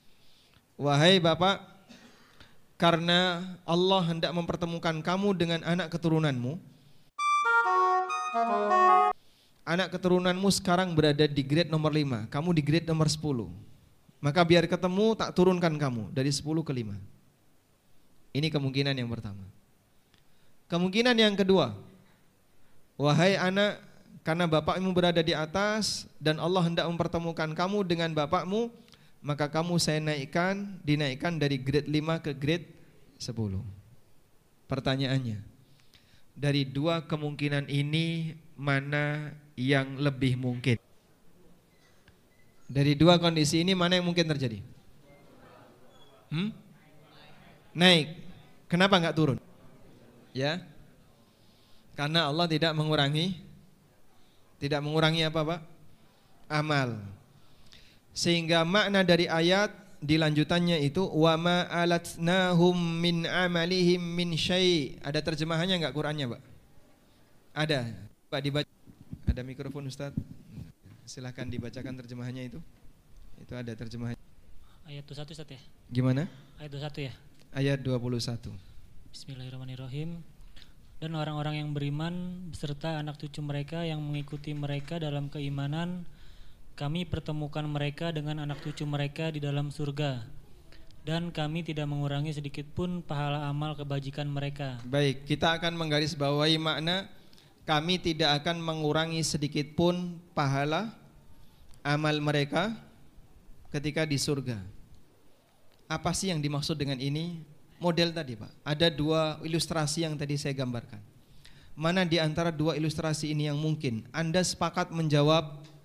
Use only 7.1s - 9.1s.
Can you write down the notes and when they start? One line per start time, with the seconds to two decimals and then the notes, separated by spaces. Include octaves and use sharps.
7.19 D6
7.45 A#4
7.65 F#4
8.09 D#6
8.34 A#3
8.48 G#3
8.69 F#4
8.88 G#4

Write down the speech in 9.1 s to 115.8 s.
anak keturunanmu sekarang berada di grade nomor 5, kamu di grade nomor 10. Maka biar ketemu tak turunkan kamu dari 10 ke 5. Ini kemungkinan yang pertama. Kemungkinan yang kedua, wahai anak, karena bapakmu berada di atas dan Allah hendak mempertemukan kamu dengan bapakmu, maka kamu saya naikkan, dinaikkan dari grade 5 ke grade 10. Pertanyaannya, dari dua kemungkinan ini mana yang lebih mungkin? Dari dua kondisi ini mana yang mungkin terjadi? Hmm? Naik. Kenapa enggak turun? Ya. Karena Allah tidak mengurangi tidak mengurangi apa, Pak? Amal. Sehingga makna dari ayat di lanjutannya itu wa ma alatnahum min amalihim min syai. Ada terjemahannya enggak Qurannya, Pak? Ada. Pak dibaca. Ada mikrofon Ustaz. Silahkan dibacakan terjemahannya itu. Itu ada terjemahannya. Ayat 21 Ustaz ya? Gimana? Ayat 21 ya? Ayat 21. Bismillahirrahmanirrahim. Dan orang-orang yang beriman beserta anak cucu mereka yang mengikuti mereka dalam keimanan, kami pertemukan mereka dengan anak cucu mereka di dalam surga. Dan kami tidak mengurangi sedikit pun pahala amal kebajikan mereka. Baik, kita akan menggarisbawahi makna kami tidak akan mengurangi sedikit pun pahala amal mereka ketika di surga. Apa sih yang dimaksud dengan ini? Model tadi Pak. Ada dua ilustrasi yang tadi saya gambarkan. Mana di antara dua ilustrasi ini yang mungkin Anda sepakat menjawab